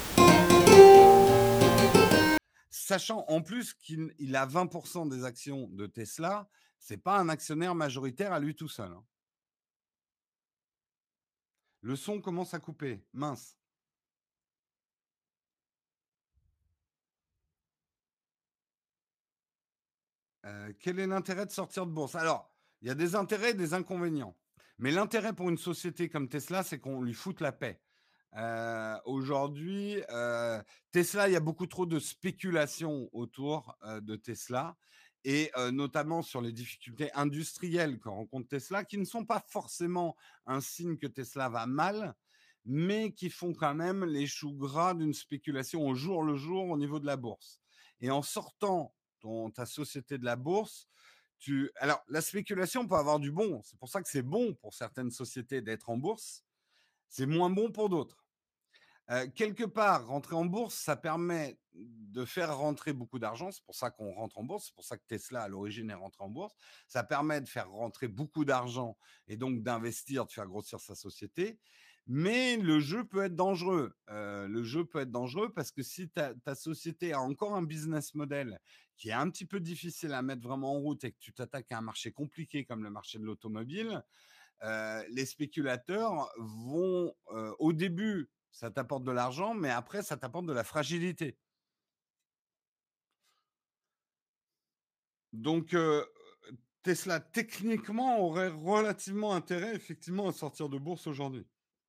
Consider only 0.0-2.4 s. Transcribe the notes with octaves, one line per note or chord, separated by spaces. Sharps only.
F4
F3 D#4
F4
F3
A4
G4
A#2
A#2
F3 F4
G4
F3 A4
D#4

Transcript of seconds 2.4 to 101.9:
sachant en plus qu'il a 20% des actions de Tesla, c'est pas un actionnaire majoritaire à lui tout seul. Hein. Le son commence à couper, mince. Euh, quel est l'intérêt de sortir de bourse? Alors, il y a des intérêts et des inconvénients. Mais l'intérêt pour une société comme Tesla, c'est qu'on lui foute la paix. Euh, aujourd'hui, euh, Tesla, il y a beaucoup trop de spéculation autour de Tesla et notamment sur les difficultés industrielles que rencontre Tesla, qui ne sont pas forcément un signe que Tesla va mal, mais qui font quand même les choux gras d'une spéculation au jour le jour au niveau de la bourse. Et en sortant ton, ta société de la bourse, tu... Alors, la spéculation peut avoir du bon. C'est pour ça que c'est bon pour certaines sociétés d'être en bourse. C'est moins bon pour d'autres. Euh, quelque part, rentrer en bourse, ça permet de faire rentrer beaucoup d'argent. C'est pour ça qu'on rentre en bourse. C'est pour ça que Tesla, à l'origine, est rentré en bourse. Ça permet de faire rentrer beaucoup d'argent et donc d'investir, de faire grossir sa société. Mais le jeu peut être dangereux. Euh, le jeu peut être dangereux parce que si ta, ta, société a encore un business model qui est un petit peu difficile à mettre vraiment en route et que tu t'attaques à un marché compliqué comme le marché de l'automobile, euh, les spéculateurs vont euh, au début ça t'apporte de l'argent, mais après, ça t'apporte de la fragilité. Donc, euh, Tesla, techniquement, aurait relativement intérêt, effectivement, à sortir de bourse aujourd'hui.